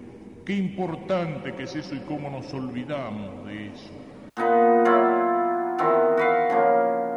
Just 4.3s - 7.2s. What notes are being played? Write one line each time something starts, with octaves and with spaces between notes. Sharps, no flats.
A#2 B3 D#4 B4
F#3 E4 F4 D5
D#3 E3 B3 C4
F#4 B4 F5
C#3 F3 A#3